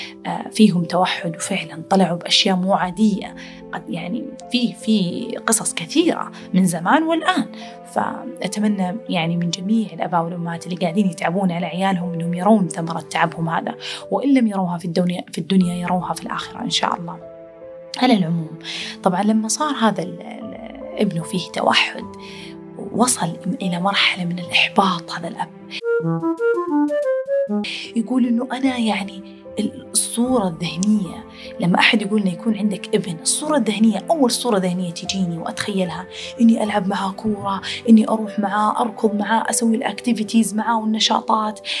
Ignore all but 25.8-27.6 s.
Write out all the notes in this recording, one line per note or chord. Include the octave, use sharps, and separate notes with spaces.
A#4
E3
E4
A#4
F4
D4
D5
C5
C#5
G#3